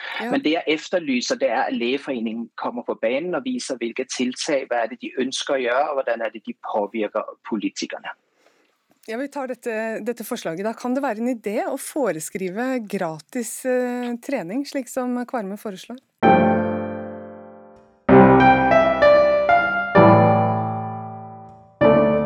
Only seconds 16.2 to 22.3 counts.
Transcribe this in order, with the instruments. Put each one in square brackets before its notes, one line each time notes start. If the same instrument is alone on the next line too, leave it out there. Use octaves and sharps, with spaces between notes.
[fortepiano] G2 F3 A3 G5
C2 C3 G3
G5
E5
D5
F5
A2 E3 G3 D5
D2 D3 A3 D5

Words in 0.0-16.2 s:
Ja. Men det jeg efterlyser, det er at Legeforeningen kommer på banen og viser hvilke tiltak hva er det de ønsker å gjøre, og hvordan er det de påvirker politikerne. Ja, Vi tar dette, dette, forslaget. da. Kan det være en idé å foreskrive gratis eh, trening, slik som Kvarme foreslår?